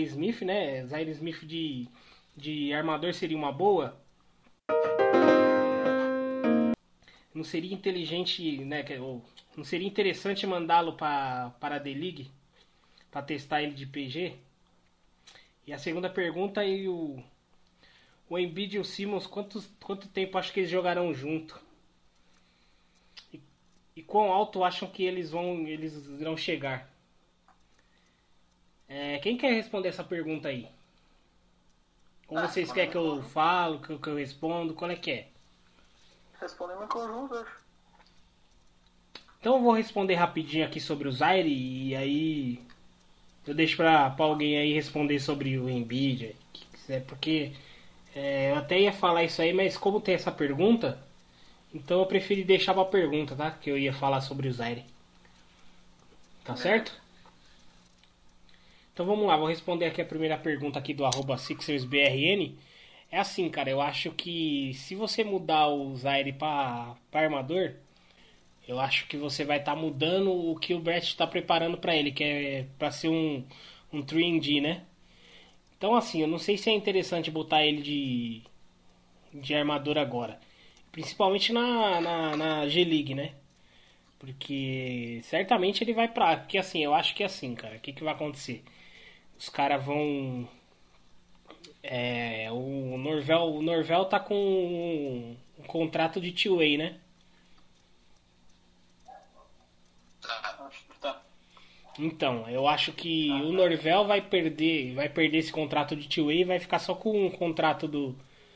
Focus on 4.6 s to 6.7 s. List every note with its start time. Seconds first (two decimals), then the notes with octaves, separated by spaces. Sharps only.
4.69 A#4 D#5
4.84 A#4 D#5
4.99 G4 C5
5.13 C4 F4
5.22 D#4
5.28 C4
5.85 C4
6.44 A#3 D#4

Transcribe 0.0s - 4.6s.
Smith, né? Zaire Smith de, de armador seria uma boa?